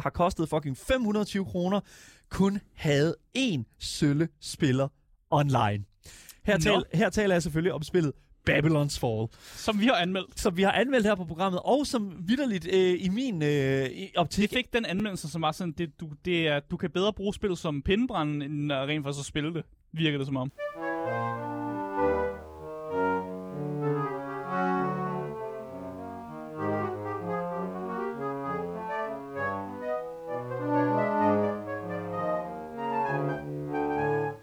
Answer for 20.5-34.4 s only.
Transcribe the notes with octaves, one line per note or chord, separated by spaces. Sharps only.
D5
E3
C#5
A#2 C5
D4
G3
D#2 B4
D#2
D#3
F#2 A#4
F#2
D3
C#3 A4
G#4
G4
C#4
G4
F#3
F#4
D2
A3
C3
F#2
A#3
D#3
G#2 G4
G4
F#4
G#2
G4
F3
G#4
F#2 G4
F#4
A#3
F#4
G4
C#3
G#4
F2 G#4
A3
D5
C#3
G2 C#5
B3
D#5
E3
B2 D5
C5
D4
C#5
G#3
E5
G#2 D#5
D5
G#2
C#5
F3
D5
D#2 D#5
A#3
C#3 A#5
A5
D2 G#5
G5
D2
D3
G5
G5
A2 G#5